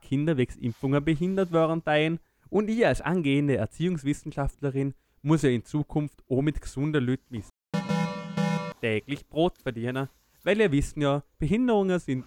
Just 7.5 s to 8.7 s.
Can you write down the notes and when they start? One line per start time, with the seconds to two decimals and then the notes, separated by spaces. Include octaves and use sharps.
7.74 E3 G3
7.90 E3 G3
8.37 E3 G3